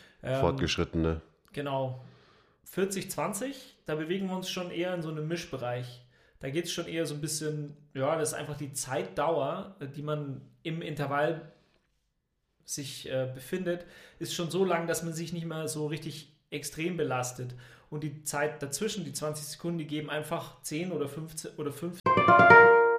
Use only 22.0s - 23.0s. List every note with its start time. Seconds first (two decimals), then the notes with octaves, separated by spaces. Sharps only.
22.06 C5
22.17 D5
22.28 F4
22.39 F5
22.50 A#4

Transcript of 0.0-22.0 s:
Ähm, fortgeschrittene. Genau. 40, 20, da bewegen wir uns schon eher in so einem Mischbereich. Da geht es schon eher so ein bisschen, ja, das ist einfach die Zeitdauer, die man im Intervall sich äh, befindet, ist schon so lang, dass man sich nicht mehr so richtig extrem belastet. Und die Zeit dazwischen, die 20 Sekunden, die geben einfach 10 oder 15 oder 5